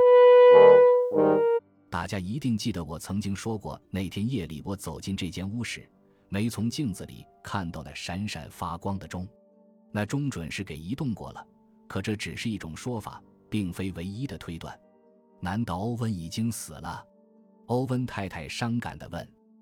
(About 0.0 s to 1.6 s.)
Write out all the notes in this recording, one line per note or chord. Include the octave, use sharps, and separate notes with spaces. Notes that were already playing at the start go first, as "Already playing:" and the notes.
Already playing: B4
D#2 D#3 G3
G#2 D#3 G3 A#4